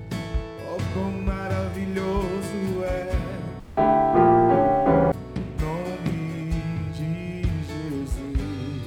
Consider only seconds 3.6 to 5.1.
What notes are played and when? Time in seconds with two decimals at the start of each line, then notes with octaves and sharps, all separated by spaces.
3.77 D3 A3 E4 G4
4.13 A#2 F3 A#3 E4 G4
4.49 D3 A3 C#4 G4
4.86 D2 C#3 E3 G3 C#4